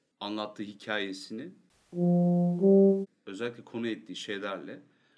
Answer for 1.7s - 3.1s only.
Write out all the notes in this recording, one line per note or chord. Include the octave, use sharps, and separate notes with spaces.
F3
G3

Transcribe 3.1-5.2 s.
özellikle konu ettiği şeylerle